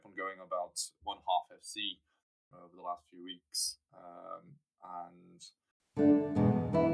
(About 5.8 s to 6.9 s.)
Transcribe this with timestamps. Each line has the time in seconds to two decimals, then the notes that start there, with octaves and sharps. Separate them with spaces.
5.97 D3 A3 D4
6.35 E2 B2 G#3
6.73 E3 B3 E4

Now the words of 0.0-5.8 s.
on going about one half FC over the last few weeks. Um, and